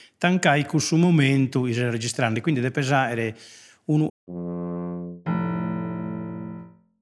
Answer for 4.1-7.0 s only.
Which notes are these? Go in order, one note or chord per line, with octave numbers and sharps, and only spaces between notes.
F2
F1 A2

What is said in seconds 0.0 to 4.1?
tanca in questo momento i registrandi, quindi deve pesare un